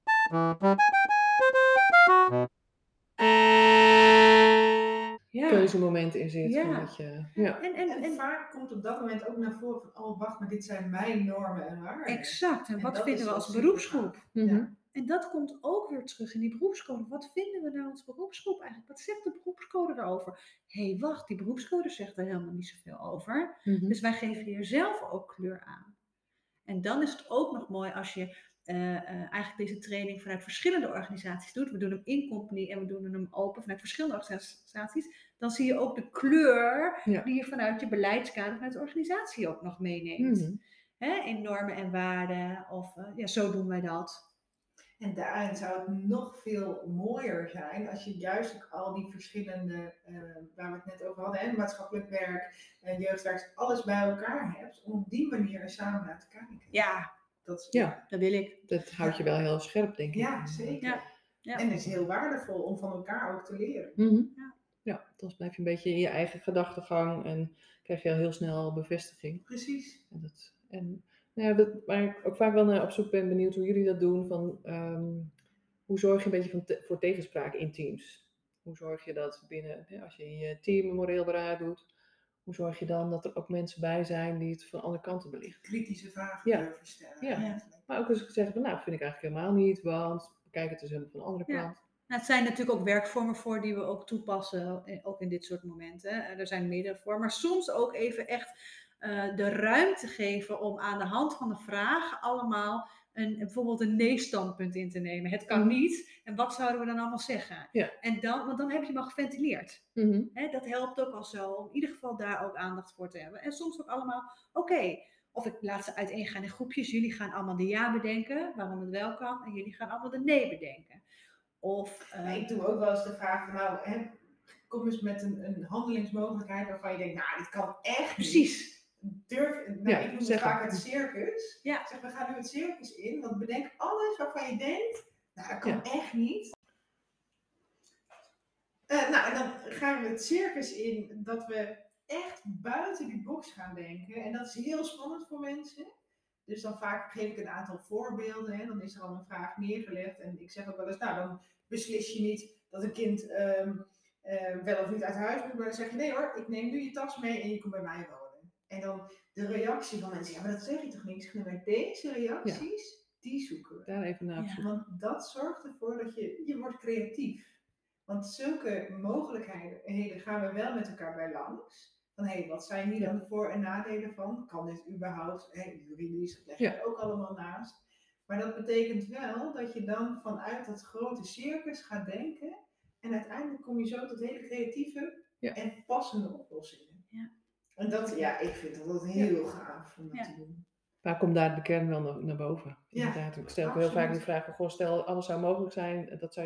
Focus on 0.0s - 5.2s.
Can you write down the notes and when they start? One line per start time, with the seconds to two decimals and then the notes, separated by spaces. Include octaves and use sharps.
0.08 A5
0.32 E3
0.62 G3
0.79 G#5
0.93 G5
1.09 G#5
1.40 C5
1.54 C5
1.76 G5
1.93 F5
2.08 F#4
2.30 B2
3.20 A3 A#5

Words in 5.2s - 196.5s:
Ja. keuzemoment in zit. Ja. van dat je, ja. En, en, En, en, vaak komt op dat moment ook naar voren van, oh wacht, maar dit zijn mijn normen en waarden. exact. En En wat vinden we als beroepsgroep? Mhm. Ja. En dat komt ook weer terug in die beroepscode. Wat vinden we nou als beroepsgroep eigenlijk? Wat zegt de beroepscode erover? Hé, hey, wacht, die beroepscode zegt er helemaal niet zoveel over. Mhm. Dus wij geven hier zelf ook kleur aan. En dan is het ook nog mooi als je eh, eh, eigenlijk deze training vanuit verschillende organisaties doet. We doen hem in company en we doen hem open vanuit verschillende organisaties. Dan zie je ook de kleur Ja. die je vanuit je beleidskader, vanuit de organisatie ook nog meeneemt. Mhm. Hè, in normen en waarden. Of eh, ja, zo doen wij dat. En daarin zou het nog veel mooier zijn als je juist ook al die verschillende, eh, waar we het net over hadden, hè, maatschappelijk werk, eh, jeugdwerk, alles bij elkaar hebt, om op die manier er samen naar te kijken. Ja, Dat Ja. dat wil ik. Dat houdt je wel heel scherp, denk ik. ja, zeker. Ja, ja. En het is heel waardevol om van elkaar ook te leren. Mhm. Ja. Ja, dan blijf je een beetje in je eigen gedachtegang en krijg je al heel snel bevestiging. Precies. En dat, en, nou ja, dat, waar ik ook vaak wel naar op zoek ben, benieuwd hoe jullie dat doen. Van, ehm, hoe zorg je een beetje van te- voor tegenspraak in teams? Hoe zorg je dat binnen, hè, als je in je team een moreel beraad doet, hoe zorg je dan dat er ook mensen bij zijn die het van alle kanten belichten? Kritische vragen Ja. durven stellen. Ja. Maar ook eens zeggen van, nou, vind ik eigenlijk helemaal niet, want bekijk het dus helemaal van de andere Ja. kant. Nou, het zijn natuurlijk ook werkvormen voor die we ook toepassen, eh, ook in dit soort momenten. Eh, Er zijn meerdere voor, maar soms ook even echt eh, de ruimte geven om aan de hand van de vraag allemaal een, bijvoorbeeld een nee-standpunt in te nemen. Het kan Mhm. niet. En wat zouden we dan allemaal zeggen? Ja. En dan, want dan heb je hem al geventileerd. Mhm. Hè, dat helpt ook al zo, om in ieder geval daar ook aandacht voor te hebben. En soms ook allemaal, oké, of ik laat ze uiteengaan in groepjes. Jullie gaan allemaal de ja bedenken, waarom het wel kan. En jullie gaan allemaal de nee bedenken. Of, eh, ik doe ook wel eens de vraag van nou, hè, kom eens met een, een handelingsmogelijkheid waarvan je denkt, nou, dit kan echt niet. Durf, nou, Ja, ik noem het vaak het. circus. Ja. Ik zeg, we gaan nu het circus in, want bedenk alles waarvan je denkt, nou, dat kan Ja. echt niet. Eh, nou, en dan gaan we het circus in dat we echt buiten die box gaan denken. En dat is heel spannend voor mensen. Dus dan vaak geef ik een aantal voorbeelden. Hè. Dan is er al een vraag neergelegd. En ik zeg ook wel eens, nou dan beslis je niet dat een kind ehm, eh, wel of niet uit huis moet. Maar dan zeg je, nee hoor, ik neem nu je tas mee en je komt bij mij wonen. En dan de reactie van mensen, ja maar dat zeg je toch niet? Ik zeg, maar deze reacties, die zoeken we. Daar even naar op Ja. zoek. Want dat zorgt ervoor dat je, je wordt creatief. Want zulke mogelijkheden gaan we wel met elkaar bij langs. Van hé, hey, wat zijn hier dan de voor- en nadelen van? Kan dit überhaupt? Hé, juridisch, dat leg je Ja. er ook allemaal naast. Maar dat betekent wel dat je dan vanuit dat grote circus gaat denken. En uiteindelijk kom je zo tot hele creatieve Ja. en passende oplossingen. Ja. En dat, ja, ik vind dat altijd heel gaaf om dat Ja. te doen. Vaak komt daar de kern wel naar, naar boven. Ja, Inderdaad. Ik stel ook heel vaak die vraag: goh, stel alles zou mogelijk zijn, dat zou